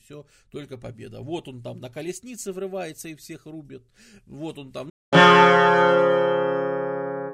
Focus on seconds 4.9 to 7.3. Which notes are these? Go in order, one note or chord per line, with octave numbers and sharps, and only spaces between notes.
C#3 F3